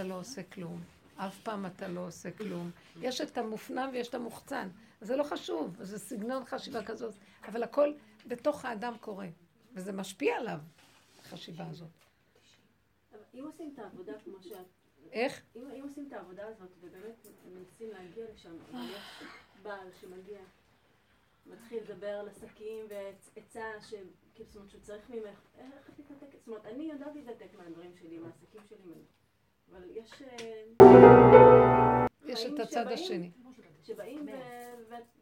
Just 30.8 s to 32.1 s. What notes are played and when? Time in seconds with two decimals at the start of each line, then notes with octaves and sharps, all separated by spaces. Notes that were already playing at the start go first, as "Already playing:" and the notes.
Already playing: C2 B2 F#3 G4 A4
30.93 B4
31.02 G#4 A#4
31.33 A4 B4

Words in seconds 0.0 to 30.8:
לא עושה כלום? אף פעם אתה לא עושה כלום. יש את המופנם ויש את המוחצן. זה לא חשוב, זה סגנון חשיבה כזאת, אבל הכל בתוך האדם קורה, וזה משפיע עליו, החשיבה הזאת. אם עושים את העבודה כמו שאת... איך? אם, אם עושים את העבודה הזאת ובאמת מנסים להגיע לשם, יש בעל שמגיע, מתחיל לדבר על עסקים ועצה, שכאילו, זאת אומרת, שהוא צריך ממך, איך את מתנתקת? זאת אומרת, אני יודעת להתנתק מהדברים שלי, מהעסקים שלי, אבל יש אה,